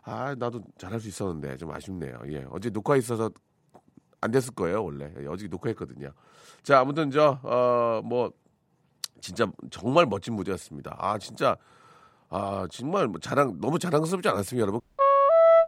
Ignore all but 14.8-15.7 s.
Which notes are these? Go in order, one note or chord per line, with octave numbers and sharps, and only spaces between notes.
C#5
E5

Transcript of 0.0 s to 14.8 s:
아 나도 잘할 수 있었는데 좀 아쉽네요. 예. 어제 녹화 있어서 안 됐을 거예요 원래. 예, 어제 녹화했거든요. 자 아무튼 저어뭐 진짜 정말 멋진 무대였습니다. 아 진짜 아 정말 뭐 자랑 너무 자랑스럽지 않았습니까, 여러분?